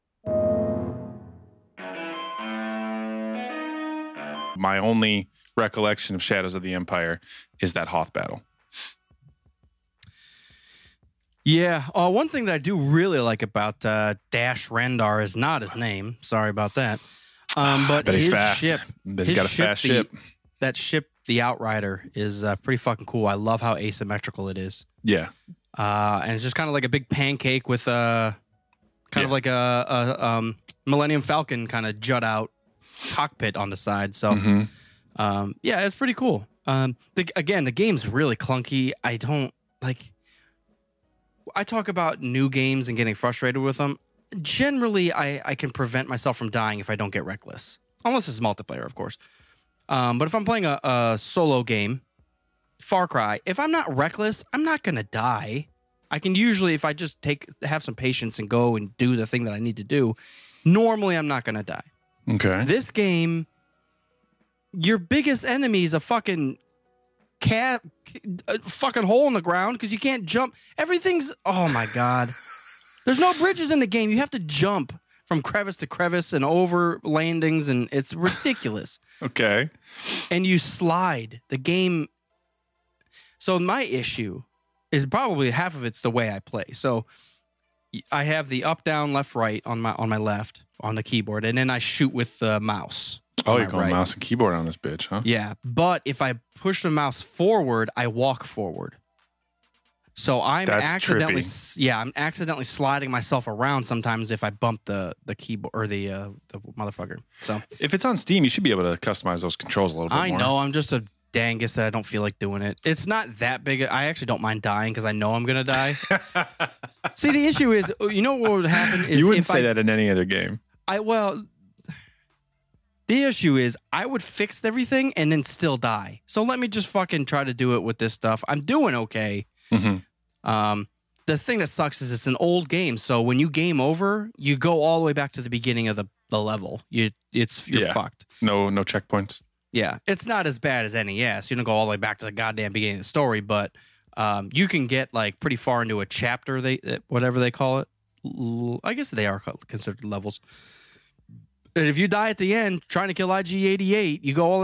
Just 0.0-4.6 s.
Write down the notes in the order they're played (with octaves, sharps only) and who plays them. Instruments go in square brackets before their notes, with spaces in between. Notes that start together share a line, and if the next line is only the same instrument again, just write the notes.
[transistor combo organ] F2 G#2 B2 [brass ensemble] A3 D#5
[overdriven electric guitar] F#2
E3
C6
A2
B3
D#4
D2
C6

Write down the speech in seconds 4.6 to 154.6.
my only recollection of Shadows of the Empire is that Hoth battle. Yeah. Uh, one thing that I do really like about uh, Dash Rendar is not his name. Sorry about that. Um, but But he's his fast. ship, But he's his got a fast the- ship. That ship, the Outrider, is uh, pretty fucking cool. I love how asymmetrical it is. Yeah. uh, and it's just kind of like a big pancake with a kind of like a, a um, Millennium Falcon kind of jut out cockpit on the side. So, Mm-hmm. um, yeah, it's pretty cool. Um, the, again, the game's really clunky. I don't like. I talk about new games and getting frustrated with them. Generally, I, I can prevent myself from dying if I don't get reckless, unless it's multiplayer, of course. Um, but if I'm playing a, a solo game, Far Cry, if I'm not reckless, I'm not gonna die. I can usually, if I just take have some patience and go and do the thing that I need to do, normally I'm not gonna die. Okay. This game, your biggest enemy is a fucking cat, a uh, fucking hole in the ground because you can't jump. Everything's oh my god. There's no bridges in the game. You have to jump from crevice to crevice and over landings, and it's ridiculous okay. and you slide. The game. So my issue is probably half of it's the way I play. So I have the up, down, left, right on my on my left on the keyboard, and then I shoot with the mouse. Oh, you're going right. mouse and keyboard on this bitch, huh? Yeah, but if I push the mouse forward, I walk forward. So I'm That's accidentally, trippy. yeah, I'm accidentally sliding myself around sometimes if I bump the the keyboard or the uh, the motherfucker. So If it's on Steam, you should be able to customize those controls a little bit I more. know I'm just a dangus that I don't feel like doing it. It's not that big. I actually don't mind dying because I know I'm gonna die. See, the issue is, you know what would happen is You wouldn't say I, that in any other game. I well, the issue is I would fix everything and then still die. So let me just fucking try to do it with this stuff. I'm doing okay. Um, the thing that sucks is it's an old game, so when you game over, you go all the way back to the beginning of the, the level. You it's you're Yeah. fucked. No, no checkpoints. Yeah, it's not as bad as NES. You don't go all the way back to the goddamn beginning of the story, but um, you can get like pretty far into a chapter. They whatever they call it. I guess they are considered levels. And if you die at the end trying to kill IG88, you go all the